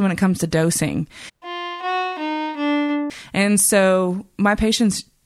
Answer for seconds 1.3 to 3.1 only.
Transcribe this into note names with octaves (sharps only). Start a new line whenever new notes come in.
F4
F#4
D#4
D4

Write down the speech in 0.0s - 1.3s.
when it comes to dosing.